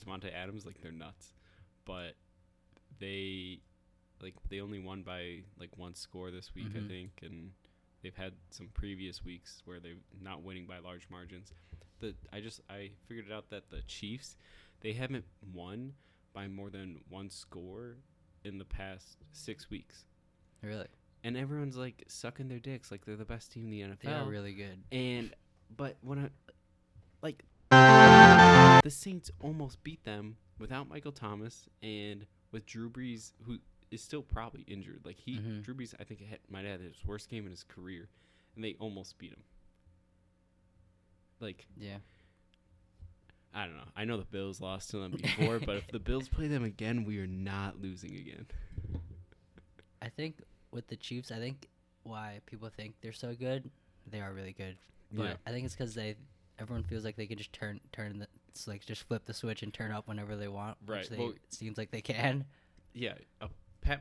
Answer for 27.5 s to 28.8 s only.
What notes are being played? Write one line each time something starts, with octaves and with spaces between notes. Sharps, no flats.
C3 G4
A3
F2
F2
F2 A4
C3